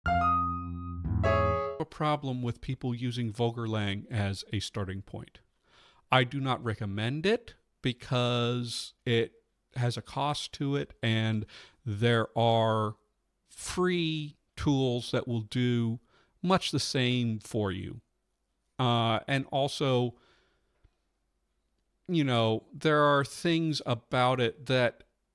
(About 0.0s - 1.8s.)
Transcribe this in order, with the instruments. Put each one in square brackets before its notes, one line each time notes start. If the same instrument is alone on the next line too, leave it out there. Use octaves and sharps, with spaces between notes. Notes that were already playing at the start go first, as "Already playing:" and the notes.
[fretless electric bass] F2 [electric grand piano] F5 F6
[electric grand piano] D#6
[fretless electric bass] E2 G#2
[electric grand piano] G#4 C#5 E5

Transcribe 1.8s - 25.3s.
a problem with people using Vulgarlang as a starting point. I do not recommend it because it has a cost to it and there are free tools that will do much the same for you. Uh, and also, you know, there are things about it that